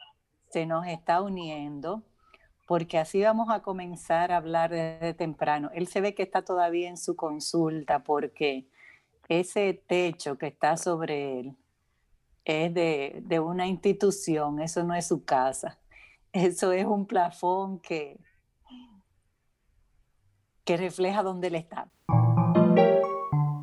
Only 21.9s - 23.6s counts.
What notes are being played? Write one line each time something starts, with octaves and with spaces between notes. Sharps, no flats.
A#2 D#3 E3
A2 E3 F3
F3 G3 A3 F4 B4 D#5
G4 A#4 C#5 E5 G5
C#6
D3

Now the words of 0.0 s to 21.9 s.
se nos está uniendo, porque así vamos a comenzar a hablar desde temprano. Él se ve que está todavía en su consulta porque ese techo que está sobre él es de, una institución, eso no es su casa. Eso es un plafón que, que refleja dónde él está.